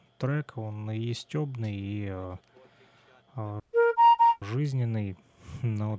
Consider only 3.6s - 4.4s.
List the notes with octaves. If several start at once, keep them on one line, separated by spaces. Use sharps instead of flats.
A#4
A#5
A#5